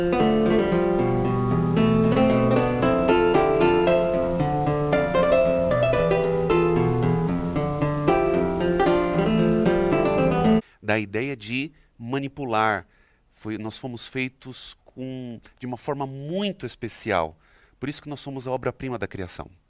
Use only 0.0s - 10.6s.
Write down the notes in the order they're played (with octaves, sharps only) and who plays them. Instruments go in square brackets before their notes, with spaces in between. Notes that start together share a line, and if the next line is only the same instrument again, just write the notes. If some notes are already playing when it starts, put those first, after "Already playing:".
Already playing: [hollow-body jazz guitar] F3
B3
D3 A3
F3 A3
G3
F3
B2
B2
E2
B2 A3
B2
B3
A3 C4
B2
C4
D3 B3 D4
F2 C4 E4
F2 F4 A4
D3 E4 G4
F2 F4 A4
F3 C5 E5
F2
D3
D3
F2 D5 F5
C5
F2 D5
C5 E5
F2
B2 D5
E5
E2 B4 D5
G4 B4
E2
E2 F4 A4
B2
E2
F2
D3
D3
F3 E4 G4
F2
F3
G4
F3 D4 F4
E2 G3
A3
F3
F3 G3
D3 E4
D4
E2 C4
B3
A2 A3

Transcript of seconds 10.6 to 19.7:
da ideia de manipular. Foi, nós fomos feitos com, de uma forma muito especial. Por isso que nós somos a obra-prima da criação.